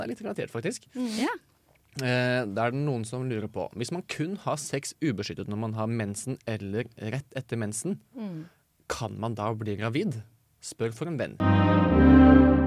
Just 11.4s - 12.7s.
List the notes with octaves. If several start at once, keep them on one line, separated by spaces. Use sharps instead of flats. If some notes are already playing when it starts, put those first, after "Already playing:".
Already playing: G2 F3 C4 D#4
D#2 D3 G3 C4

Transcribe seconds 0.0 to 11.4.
Det er litt relatert, faktisk. Ja. Eh, det er det noen som lurer på. Hvis man kun har sex ubeskyttet når man har mensen eller rett etter mensen, Mm. kan man da bli gravid? Spør for en venn.